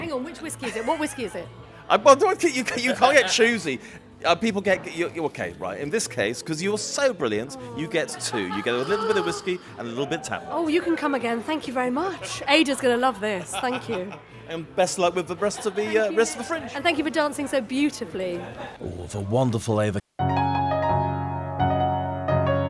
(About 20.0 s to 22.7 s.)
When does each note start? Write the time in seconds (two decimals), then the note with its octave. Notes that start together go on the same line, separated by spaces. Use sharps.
20.19 F#2 C#3 F#5
20.29 A#5
20.37 G#5
20.55 G#5
20.71 D#5
20.82 A#5
20.89 F#2 C#3 G#5
21.59 F#2 C#3 F#5
21.70 D#5
21.80 F#5
22.28 F#2 C#3 D#5
22.46 C#5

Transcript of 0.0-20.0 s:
hang on, which whiskey is it? What whiskey is it? I, well, don't, you, you can't get choosy. Uh, people get you, you- okay, right? In this case, because you're so brilliant, you get two. You get a little bit of whiskey and a little bit of tablet. Oh, you can come again. Thank you very much. Ada's going to love this. Thank you. And best luck with the rest of the uh, rest of the fringe. And thank you for dancing so beautifully. Oh, the wonderful Ada